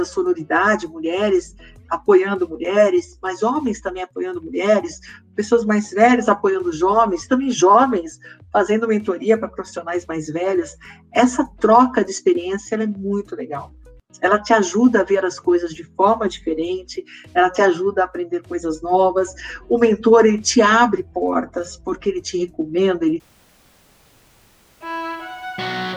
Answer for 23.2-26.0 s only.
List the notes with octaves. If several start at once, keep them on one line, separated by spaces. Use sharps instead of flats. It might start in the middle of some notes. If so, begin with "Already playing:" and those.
E4
F#5
B1 F#3